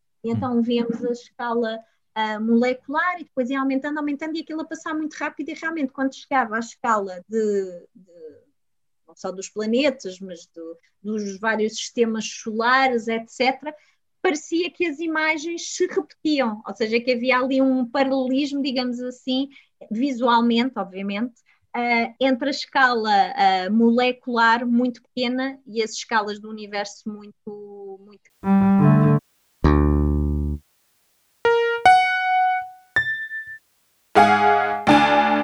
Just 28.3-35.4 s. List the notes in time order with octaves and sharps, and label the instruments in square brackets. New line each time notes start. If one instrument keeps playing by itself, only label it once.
[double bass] G3
D3 A3
[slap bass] D2
[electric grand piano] A#4
F#5
A6
[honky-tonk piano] G#2 G#4 F5 F#5 G#5
D2 D4 G#5